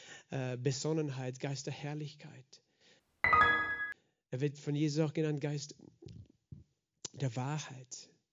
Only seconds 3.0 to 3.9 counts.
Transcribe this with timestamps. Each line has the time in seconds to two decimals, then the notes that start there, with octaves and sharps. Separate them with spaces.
3.24 B6
3.33 D#6
3.41 G#6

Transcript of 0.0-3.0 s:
äh, Besonnenheit, Geist der Herrlichkeit.